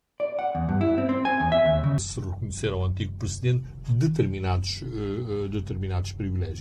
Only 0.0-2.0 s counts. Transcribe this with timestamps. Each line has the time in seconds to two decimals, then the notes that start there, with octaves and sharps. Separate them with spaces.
0.20 D5
0.39 F#5
0.55 E2
0.69 G2
0.81 E4
0.98 C4
1.09 C4
1.25 G#5
1.40 E2
1.52 E5
1.66 D#2
1.84 C#3